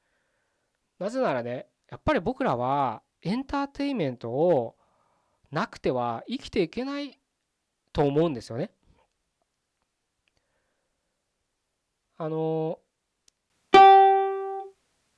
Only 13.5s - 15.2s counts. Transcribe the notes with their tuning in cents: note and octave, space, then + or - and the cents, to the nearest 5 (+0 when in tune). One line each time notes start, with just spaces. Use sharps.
G4 -15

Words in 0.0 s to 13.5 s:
なぜならねやっぱり僕らはエンターテインメントをなくては生きていけないと思うんですよね。あの